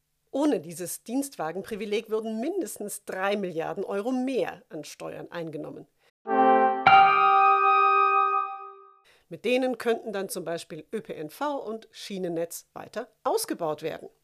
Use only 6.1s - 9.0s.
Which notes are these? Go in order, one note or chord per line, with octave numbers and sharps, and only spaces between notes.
A3 C4 G4
G4 G5 D6 D#6 F6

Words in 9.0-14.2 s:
Mit denen könnten dann zum Beispiel ÖPNV und Schienennetz weiter ausgebaut werden.